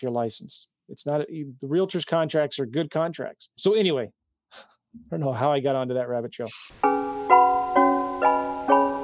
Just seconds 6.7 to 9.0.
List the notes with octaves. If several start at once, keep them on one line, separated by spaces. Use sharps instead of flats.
C#4 G#4 B4 G#5
F#4 B4 F#5 B5
C#4 F#4 C#5
B4 D#5 G#5 B5
C#4 G#4 C#5 G#5 B5